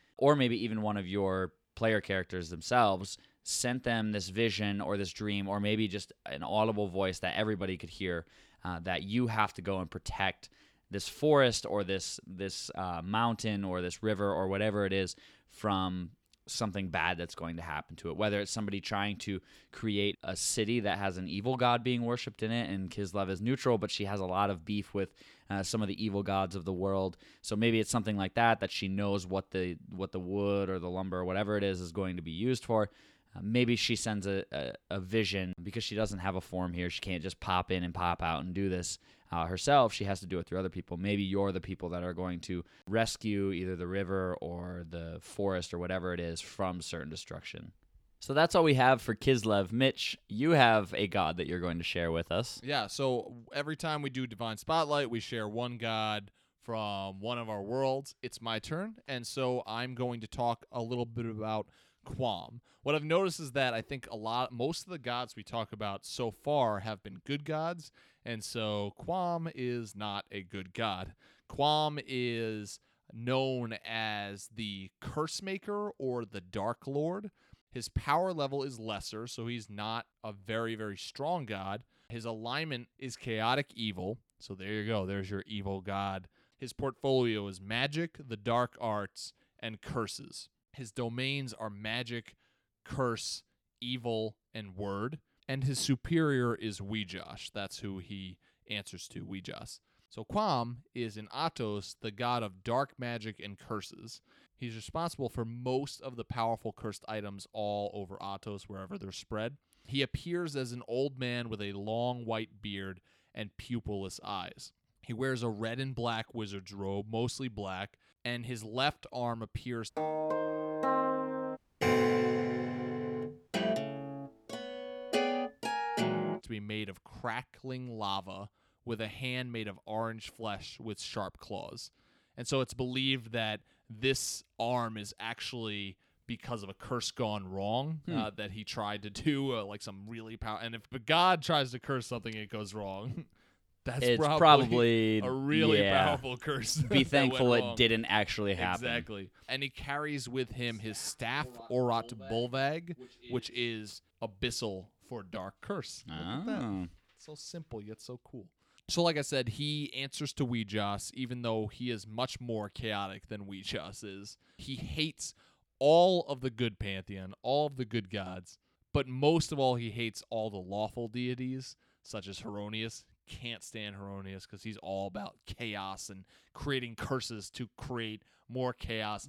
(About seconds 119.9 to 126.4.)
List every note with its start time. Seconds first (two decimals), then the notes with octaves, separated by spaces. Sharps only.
119.97 D#3
120.30 C5
120.83 C4
121.82 D2 G#2 B2 C4
123.54 F2 A2 G3 A3 E4
123.76 C#3
124.49 B3 C#5
125.13 B3 G#4 C#5 D5 G5
125.63 A#4 G#5
125.97 A#2 D#3 E3 F#3 G#3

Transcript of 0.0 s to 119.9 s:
or maybe even one of your player characters themselves, sent them this vision or this dream, or maybe just an audible voice that everybody could hear uh, that you have to go and protect this forest or this this uh, mountain or this river or whatever it is from something bad that's going to happen to it. Whether it's somebody trying to create a city that has an evil god being worshipped in it, and Chislev is neutral, but she has a lot of beef with uh, some of the evil gods of the world. So maybe it's something like that that she knows what the what the wood or the lumber or whatever it is is going to be used for. Uh, maybe she sends a, a, a vision because she doesn't have a form here. She can't just pop in and pop out and do this uh, herself. She has to do it through other people. Maybe you're the people that are going to rescue either the river or the forest or whatever it is from certain destruction. So that's all we have for Chislev. Mitch, you have a god that you're going to share with us. Yeah, so every time we do Divine Spotlight, we share one god from one of our worlds. It's my turn, and so I'm going to talk a little bit about Quam. What I've noticed is that I think a lot most of the gods we talk about so far have been good gods, and so Quam is not a good god. Quam is known as the curse maker or the dark lord. His power level is lesser, so he's not a very, very strong god. His alignment is chaotic evil. So there you go. There's your evil god. His portfolio is magic, the dark arts, and curses. His domains are magic, curse, evil, and word. And his superior is Wee Jas. That's who he answers to, Wee Jas. So Quam is in Atos, the god of dark magic and curses. He's responsible for most of the powerful cursed items all over Atos, wherever they're spread. He appears as an old man with a long white beard and pupilless eyes. He wears a red and black wizard's robe, mostly black, and his left arm appears